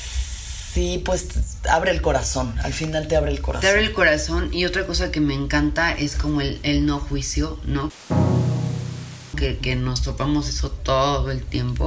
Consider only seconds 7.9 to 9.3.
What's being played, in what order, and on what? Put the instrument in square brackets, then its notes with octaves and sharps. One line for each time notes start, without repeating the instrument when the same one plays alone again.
[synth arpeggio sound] C2 F#2 B2 D#3 E3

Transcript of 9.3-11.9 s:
Que, que nos topamos eso todo el tiempo.